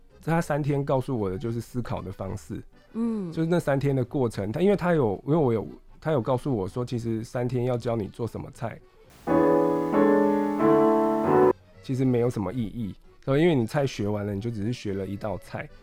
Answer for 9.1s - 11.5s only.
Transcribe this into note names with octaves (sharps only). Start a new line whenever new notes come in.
E3 B3 D4 G#4 C#5
G#3 D4 A4 C#5
D3 A3 E4 A4
F#2 D3 F#3 B3 F#4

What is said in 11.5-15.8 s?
其实没有什么意义。所以因为你菜学完了，你就只是学了一道菜。